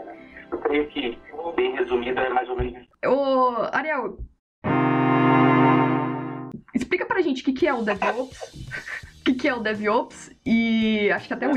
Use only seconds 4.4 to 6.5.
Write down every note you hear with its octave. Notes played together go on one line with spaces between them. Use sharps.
C3 D#3 F4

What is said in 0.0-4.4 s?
Né? Eu creio que, bem resumido, é mais ou menos isso. Ariel,